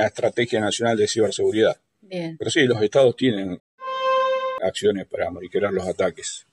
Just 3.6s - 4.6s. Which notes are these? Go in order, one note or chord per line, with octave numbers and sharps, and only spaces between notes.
C5